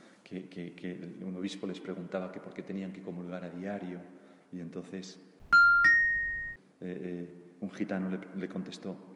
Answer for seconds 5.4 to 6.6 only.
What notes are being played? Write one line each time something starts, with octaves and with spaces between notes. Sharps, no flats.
F6
A#6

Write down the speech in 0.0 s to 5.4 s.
que, un obispo les preguntaba que por qué tenían que comulgar a diario. Y entonces